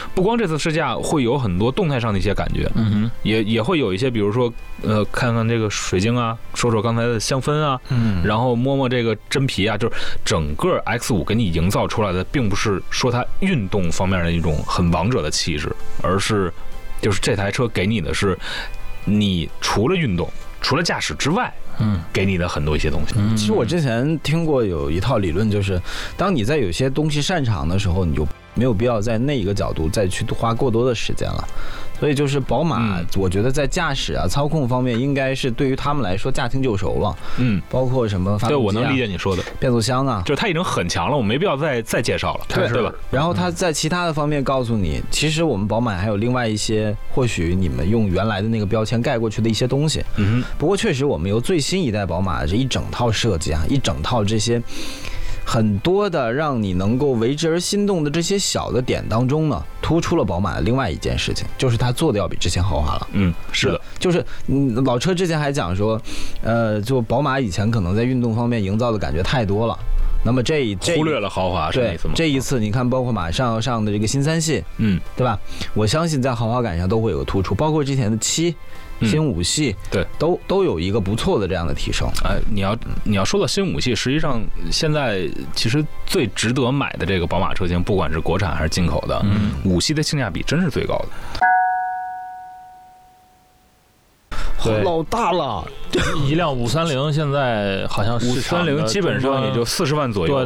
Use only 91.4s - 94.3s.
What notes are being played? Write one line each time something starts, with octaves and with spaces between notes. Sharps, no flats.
F#5 A#5 F#6 G#6